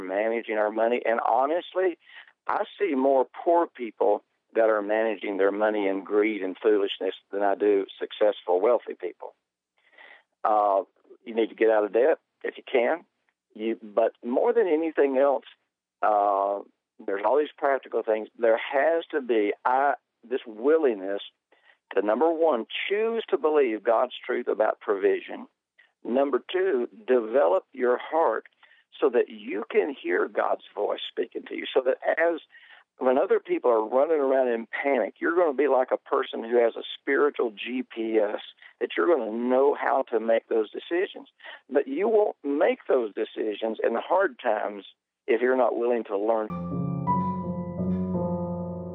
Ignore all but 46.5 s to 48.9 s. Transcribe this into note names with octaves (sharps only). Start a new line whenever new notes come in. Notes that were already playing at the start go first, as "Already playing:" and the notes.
Already playing: F2 D6
C#3 F3
F#2 B5
F3
F#2
F3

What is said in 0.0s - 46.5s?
managing our money. And honestly, I see more poor people that are managing their money in greed and foolishness than I do successful, wealthy people. Uh, you need to get out of debt if you can. You, but more than anything else, uh, there's all these practical things. There has to be I, this willingness to number one, choose to believe God's truth about provision. Number two, develop your heart so that you can hear God's voice speaking to you. So that as when other people are running around in panic, you're going to be like a person who has a spiritual GPS that you're going to know how to make those decisions. But you won't make those decisions in the hard times if you're not willing to learn